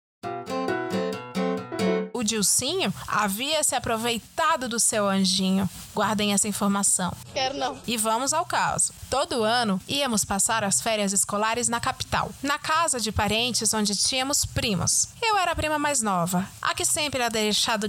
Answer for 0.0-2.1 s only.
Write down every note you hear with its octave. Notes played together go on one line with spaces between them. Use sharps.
B2 F4 G4
F#3 A3 C4
B2 E4 F#4
F#3 A3 C4
B2
F#3 A3 C4
B2
E4 F#4
F#3 A3 C4
E4 F#4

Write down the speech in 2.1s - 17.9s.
o Dilcinho, havia se aproveitado do seu anjinho. Guardem essa informação. Quero não. E vamos ao caso. Todo ano íamos passar as férias escolares na capital, na casa de parentes onde tínhamos primos. Eu era a prima mais nova, a que sempre era deixado